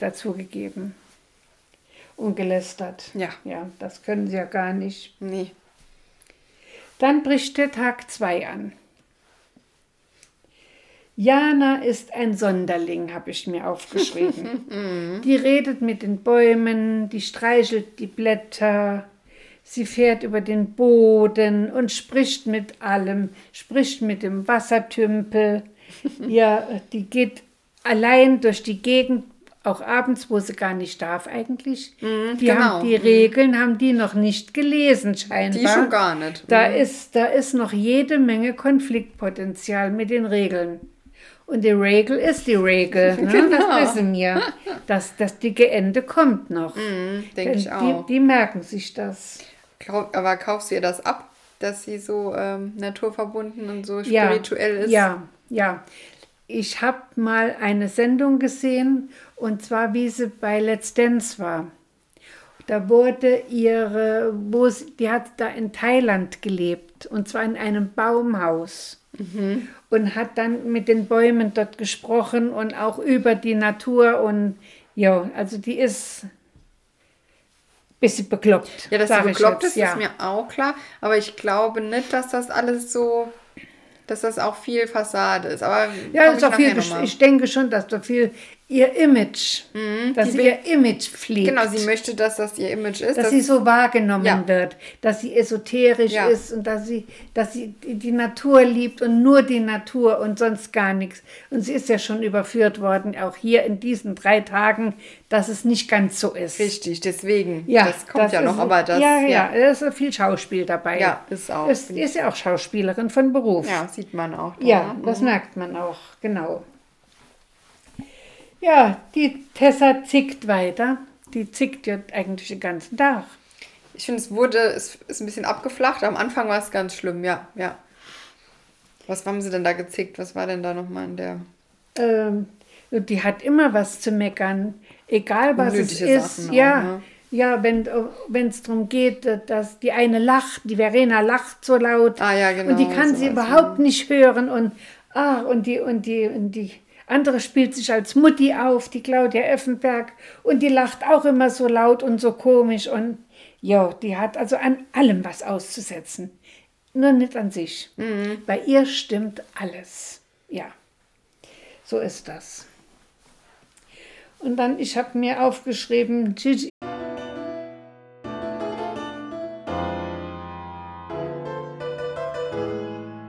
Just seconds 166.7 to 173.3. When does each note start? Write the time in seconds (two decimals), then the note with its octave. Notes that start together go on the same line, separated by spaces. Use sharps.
166.82 B2 B3 D4 F4
167.00 E4
167.17 D4
167.36 E4
168.24 B2 A3 D4
168.42 E4
168.60 E4 G#4
168.72 G#4
168.78 F4 A4
168.96 D4
169.31 E4
169.67 F2 E3 G#3 C4 D4 F4
171.10 D3 F3 B3 E4 G#4
171.45 A4 C5
171.80 B4 D5
171.98 B4 D5
172.16 C5 E5
172.34 B4 D5
172.51 A2 E3 G#3 G#4 B4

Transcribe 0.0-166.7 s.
dazugegeben und gelästert. Ja. Ja, das können sie ja gar nicht. Nee. Dann bricht der Tag 2 an. Jana ist ein Sonderling, habe ich mir aufgeschrieben. die redet mit den Bäumen, die streichelt die Blätter, sie fährt über den Boden und spricht mit allem, spricht mit dem Wassertümpel. ja, die geht allein durch die Gegend, auch abends, wo sie gar nicht darf eigentlich. die, genau. haben, die Regeln haben die noch nicht gelesen scheinbar. Die schon gar nicht. Da Mhm. ist, da ist noch jede Menge Konfliktpotenzial mit den Regeln. Und die Regel ist die Regel. Ne? Genau. Das wissen wir. Das, das dicke Ende kommt noch. Denke Mhm, ich auch. Die, die merken sich das. Aber kaufst du ihr das ab, dass sie so ähm, naturverbunden und so Ja, spirituell ist? Ja, ja. Ich habe mal eine Sendung gesehen und zwar, wie sie bei Let's Dance war. Da wurde ihre, wo sie, die hat da in Thailand gelebt und zwar in einem Baumhaus und hat dann mit den Bäumen dort gesprochen und auch über die Natur und ja, also die ist bisschen bekloppt. Ja, dass sie bekloppt ist, ja. ist mir auch klar. Aber ich glaube nicht, dass das alles so, dass das auch viel Fassade ist. Aber Ja, ist auch viel, ich denke schon, dass da viel ihr Image, dass die sie ihr Image pflegt. Genau, sie möchte, dass das ihr Image ist. dass dass- sie so wahrgenommen Ja. wird, dass sie esoterisch Ja. ist und dass sie, dass sie die Natur liebt und nur die Natur und sonst gar nichts. Und sie ist ja schon überführt worden, auch hier in diesen drei Tagen, dass es nicht ganz so ist. Richtig, deswegen. Ja, das kommt ja ist- noch, aber das. Ja, ja, da ist viel Schauspiel dabei. Ja, ist auch. Ist, ist ja auch Schauspielerin von Beruf. Ja, sieht man auch. da, Ja, ne? das merkt man auch, genau. Ja, die Tessa zickt weiter. Die zickt ja eigentlich den ganzen Tag. Ich finde, es wurde, es ist ein bisschen abgeflacht. Am Anfang war es ganz schlimm, ja, ja. Was haben sie denn da gezickt? Was war denn da nochmal in der. Ähm, die hat immer was zu meckern, egal was es Unnötige ist. Sachen auch, ja, ne? ja, wenn es darum geht, dass die eine lacht, die Verena lacht so laut Ah, ja, genau, und die kann sie sowas, überhaupt nicht hören und Ah, und die, und die, und die andere spielt sich als Mutti auf, die Claudia Effenberg, und die lacht auch immer so laut und so komisch. Und ja, die hat also an allem was auszusetzen. Nur nicht an sich. Bei ihr stimmt alles. Ja, so ist das. Und dann, ich habe mir aufgeschrieben, Gigi,